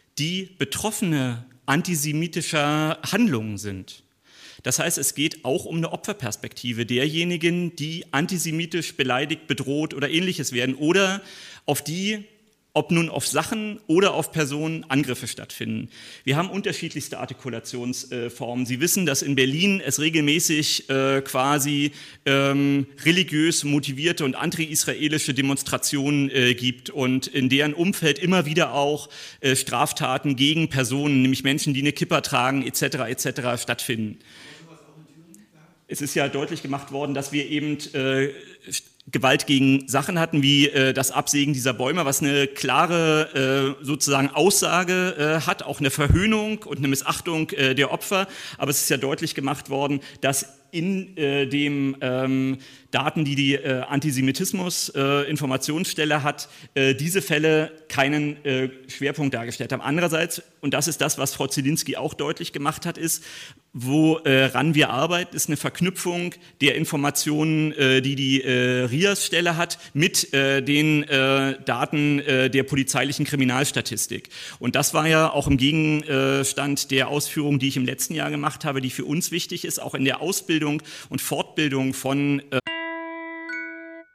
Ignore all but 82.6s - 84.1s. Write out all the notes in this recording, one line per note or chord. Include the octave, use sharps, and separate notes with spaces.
E4 F7
F#6 C#7